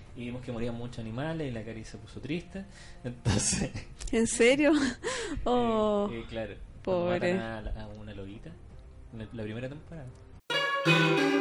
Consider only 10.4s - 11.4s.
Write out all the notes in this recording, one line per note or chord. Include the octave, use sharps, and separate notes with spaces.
A#4 C#5
D#3 G3 B4
C#4 G4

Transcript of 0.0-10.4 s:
y vimos que morían muchos animales y la Cari se puso triste. Entonces, ¿En serio? Oh, eh, eh, claro, a, una lobita, la, la primera temporada,